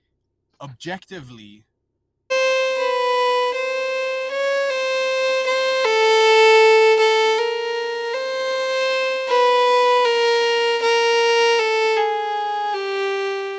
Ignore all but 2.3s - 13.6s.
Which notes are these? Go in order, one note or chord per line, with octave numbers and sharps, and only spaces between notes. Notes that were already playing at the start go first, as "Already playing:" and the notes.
Already playing: C5
B4
C5
C#5
C5
C5
A4
A4
A#4
C5
B4
A#4
A#4
A4
G#4
G4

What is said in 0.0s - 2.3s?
objectively,